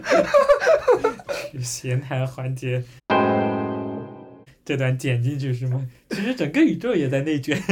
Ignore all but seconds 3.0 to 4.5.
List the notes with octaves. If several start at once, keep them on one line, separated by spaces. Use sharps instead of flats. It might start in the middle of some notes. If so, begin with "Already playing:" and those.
F#2 A2 G#3 B4 C5 G5